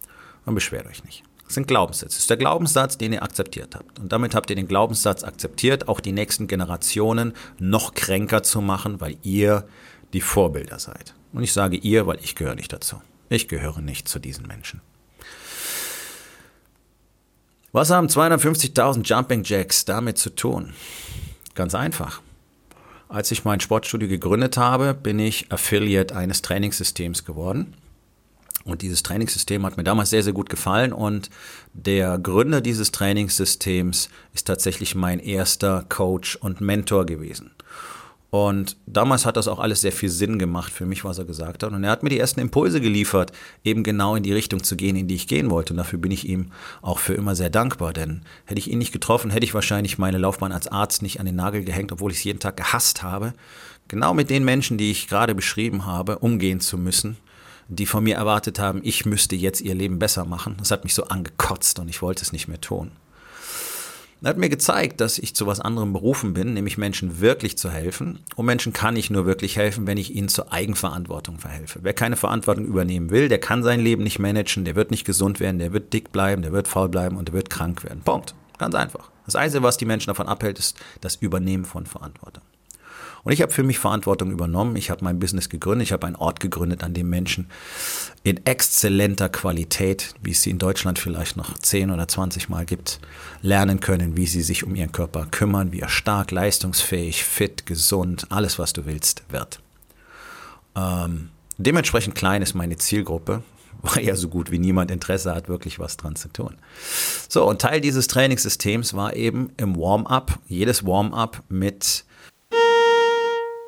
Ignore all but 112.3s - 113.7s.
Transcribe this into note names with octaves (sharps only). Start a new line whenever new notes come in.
A#4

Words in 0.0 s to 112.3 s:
Und beschwert euch nicht. Das sind Glaubenssätze. Das ist der Glaubenssatz, den ihr akzeptiert habt. Und damit habt ihr den Glaubenssatz akzeptiert, auch die nächsten Generationen noch kränker zu machen, weil ihr die Vorbilder seid. Und ich sage ihr, weil ich gehöre nicht dazu. Ich gehöre nicht zu diesen Menschen. Was haben 250.000 Jumping Jacks damit zu tun? Ganz einfach. Als ich mein Sportstudio gegründet habe, bin ich Affiliate eines Trainingssystems geworden. Und dieses Trainingssystem hat mir damals sehr, sehr gut gefallen. Und der Gründer dieses Trainingssystems ist tatsächlich mein erster Coach und Mentor gewesen. Und damals hat das auch alles sehr viel Sinn gemacht für mich, was er gesagt hat. Und er hat mir die ersten Impulse geliefert, eben genau in die Richtung zu gehen, in die ich gehen wollte. Und dafür bin ich ihm auch für immer sehr dankbar. Denn hätte ich ihn nicht getroffen, hätte ich wahrscheinlich meine Laufbahn als Arzt nicht an den Nagel gehängt, obwohl ich es jeden Tag gehasst habe. Genau mit den Menschen, die ich gerade beschrieben habe, umgehen zu müssen, die von mir erwartet haben, ich müsste jetzt ihr Leben besser machen. Das hat mich so angekotzt und ich wollte es nicht mehr tun. Er hat mir gezeigt, dass ich zu was anderem berufen bin, nämlich Menschen wirklich zu helfen. Und Menschen kann ich nur wirklich helfen, wenn ich ihnen zur Eigenverantwortung verhelfe. Wer keine Verantwortung übernehmen will, der kann sein Leben nicht managen, der wird nicht gesund werden, der wird dick bleiben, der wird faul bleiben und der wird krank werden. Punkt. Ganz einfach. Das Einzige, was die Menschen davon abhält, ist das Übernehmen von Verantwortung. Und ich habe für mich Verantwortung übernommen. Ich habe mein Business gegründet. Ich habe einen Ort gegründet, an dem Menschen in exzellenter Qualität, wie es sie in Deutschland vielleicht noch 10 oder 20 Mal gibt, lernen können, wie sie sich um ihren Körper kümmern, wie er stark, leistungsfähig, fit, gesund, alles, was du willst, wird. Ähm, dementsprechend klein ist meine Zielgruppe, weil ja so gut wie niemand Interesse hat, wirklich was dran zu tun. So, und Teil dieses Trainingssystems war eben im Warm-up, jedes Warm-up mit